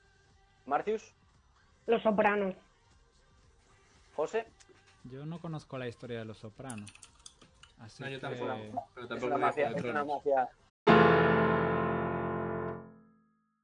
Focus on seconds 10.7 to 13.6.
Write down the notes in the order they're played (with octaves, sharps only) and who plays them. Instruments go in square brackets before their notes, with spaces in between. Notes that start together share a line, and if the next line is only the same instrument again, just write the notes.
[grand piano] F1 E3 A3 F4 G#4 A4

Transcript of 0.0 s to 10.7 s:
Marcius, Los Sopranos. José. Yo no conozco la historia de los Sopranos. Así No, yo que- tampoco. Pero Es tampoco una, me mafia, es, una mafia,